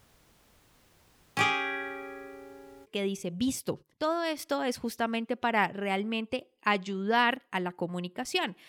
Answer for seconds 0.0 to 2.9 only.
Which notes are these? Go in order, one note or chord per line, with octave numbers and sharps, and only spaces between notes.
C#4 G4 G#4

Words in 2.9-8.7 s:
que dice visto. Todo esto es justamente para realmente ayudar a la comunicación.